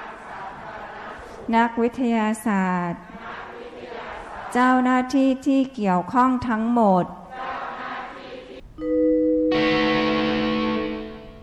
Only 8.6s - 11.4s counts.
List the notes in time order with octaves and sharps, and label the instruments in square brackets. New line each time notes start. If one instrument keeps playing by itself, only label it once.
[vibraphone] D#4 B4
[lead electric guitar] A3 F#4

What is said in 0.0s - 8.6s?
นักวิทยาศาสตร์เจ้าหน้าที่ที่เกี่ยวข้องทั้งหมด